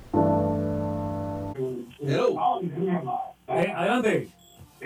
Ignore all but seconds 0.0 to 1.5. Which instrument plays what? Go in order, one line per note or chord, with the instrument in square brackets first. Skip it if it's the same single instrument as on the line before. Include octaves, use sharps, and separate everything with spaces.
[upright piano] G2 E3 A3 D4